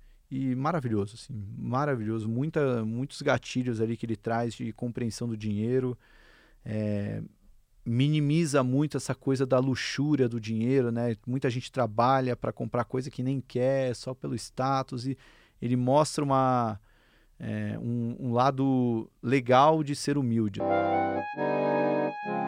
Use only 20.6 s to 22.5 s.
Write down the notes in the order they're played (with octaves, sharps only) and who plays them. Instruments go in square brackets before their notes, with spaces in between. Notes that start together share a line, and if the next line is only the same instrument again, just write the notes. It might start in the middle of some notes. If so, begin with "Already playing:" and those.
Already playing: [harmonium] G2 E3 G3 C4
F5
F#5
G#5
D3 G3 B3 D#4 G#5
C#3 F3 G#3 C4